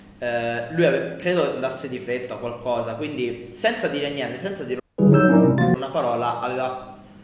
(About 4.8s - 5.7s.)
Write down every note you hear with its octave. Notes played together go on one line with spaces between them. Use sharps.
D3 G3 E4 G#4 B4
F#3 D#4 C#5 E6 G6
C4 C#4 D#4 E4 A#4 D5
C3 G#3
F3 A#3 F#4 F5 C6 A6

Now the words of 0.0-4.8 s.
eh, lui ave- credo andasse di fretta o qualcosa, quindi senza dire niente, senza dire